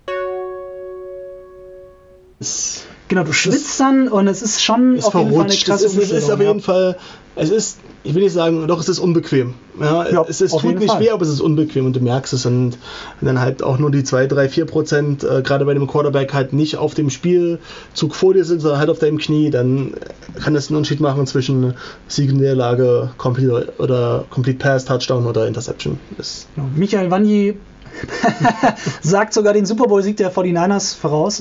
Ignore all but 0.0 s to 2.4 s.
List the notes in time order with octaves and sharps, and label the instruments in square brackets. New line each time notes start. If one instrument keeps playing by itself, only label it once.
[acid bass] F#4 [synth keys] C#5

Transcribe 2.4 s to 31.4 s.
es Genau, du schwitzt dann und es ist schon ist auf jeden Fall eine krasse es, ist, es ist auf jeden Fall, es ist, ich will nicht sagen, doch, es ist unbequem. Ja, Ja, es, es tut nicht Fall. weh, aber es ist unbequem und du merkst es. Und wenn dann halt auch nur die 2, 3, 4 Prozent, äh, gerade bei dem Quarterback, halt nicht auf dem Spielzug vor dir sind, sondern halt auf deinem Knie, dann kann das einen Unterschied machen zwischen Sieg und Niederlage, Complete oder Complete Pass, Touchdown oder Interception. Das, Genau. Michael Wanji sagt sogar den Super Bowl-Sieg der 49ers voraus.